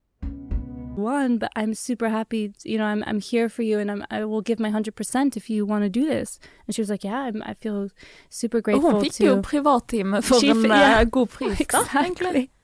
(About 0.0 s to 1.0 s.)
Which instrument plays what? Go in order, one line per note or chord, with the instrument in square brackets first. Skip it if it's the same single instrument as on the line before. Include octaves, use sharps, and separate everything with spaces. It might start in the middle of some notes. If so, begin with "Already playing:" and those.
[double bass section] C#2 B2 G#3 B3 [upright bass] C#4
[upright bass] C#4